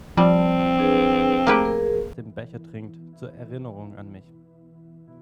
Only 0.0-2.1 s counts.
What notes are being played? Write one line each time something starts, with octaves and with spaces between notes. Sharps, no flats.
F3 G3 C4 A5
D4 G#4 B4
A3 A#3 G4 G#4 B4
G#4 A#4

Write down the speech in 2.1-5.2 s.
dem Becher trinkt, zur Erinnerung an mich.